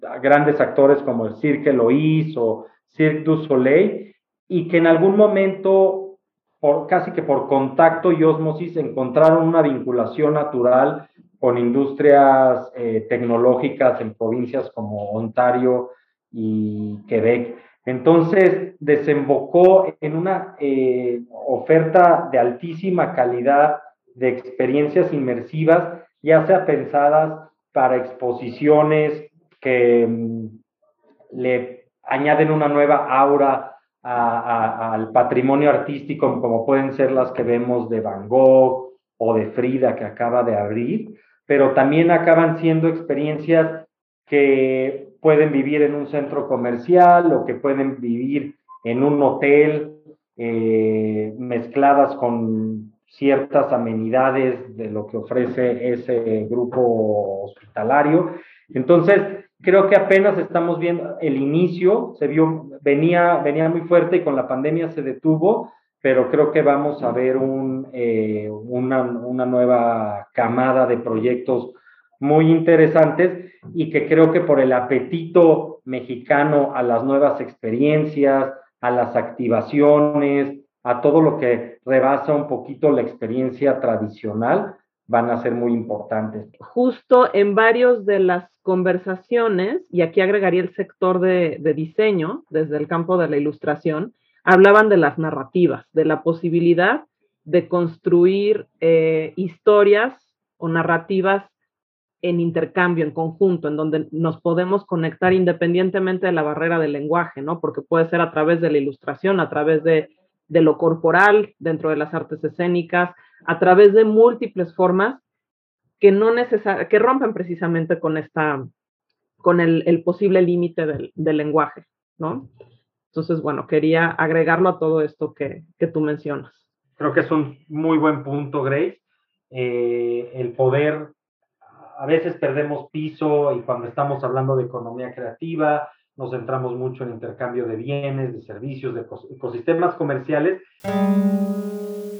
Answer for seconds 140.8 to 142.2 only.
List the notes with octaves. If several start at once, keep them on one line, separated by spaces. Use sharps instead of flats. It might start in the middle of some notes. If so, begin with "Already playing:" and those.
G3 G#3